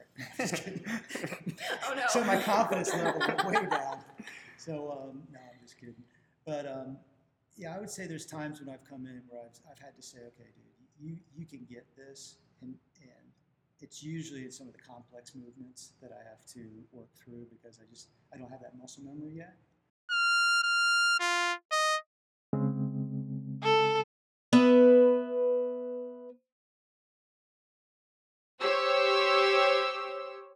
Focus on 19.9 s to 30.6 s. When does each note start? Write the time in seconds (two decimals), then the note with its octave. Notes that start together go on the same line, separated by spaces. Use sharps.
20.11 F6
20.64 F6
21.20 F4
21.72 D#5
22.53 C#3 G#3 C4
23.63 A4
24.53 B3 B4 E5
28.61 G4 C5 C#5 E6